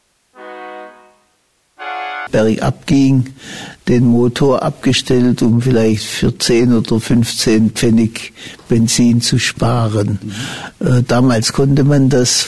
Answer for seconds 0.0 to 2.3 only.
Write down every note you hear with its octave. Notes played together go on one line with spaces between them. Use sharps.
G#3 B3 D#4 F#4
D4 F4 G#4 C#5 F#5